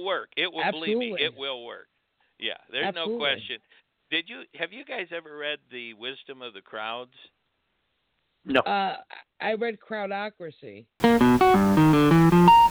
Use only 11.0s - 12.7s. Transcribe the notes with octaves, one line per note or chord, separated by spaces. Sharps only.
A#3
B2
F#4
G2
D#3
D3
E3
F3
A#5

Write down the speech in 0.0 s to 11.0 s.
work. It will believe me. It will work. Yeah, there's Absolutely. no question. Did you have you guys ever read The Wisdom of the Crowds? No. Uh, I read Crowdocracy,